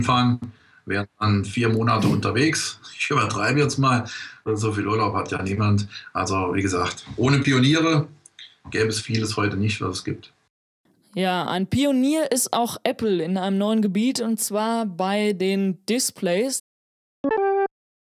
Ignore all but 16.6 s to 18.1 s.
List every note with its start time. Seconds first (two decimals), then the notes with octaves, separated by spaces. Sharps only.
17.24 C#4
17.31 A4
17.37 G4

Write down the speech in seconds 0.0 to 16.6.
fahren wären dann vier Monate unterwegs. Ich übertreibe jetzt mal, so viel Urlaub hat ja niemand. Also wie gesagt, ohne Pioniere gäbe es vieles heute nicht, was es gibt. Ja, ein Pionier ist auch Apple in einem neuen Gebiet und zwar bei den Displays.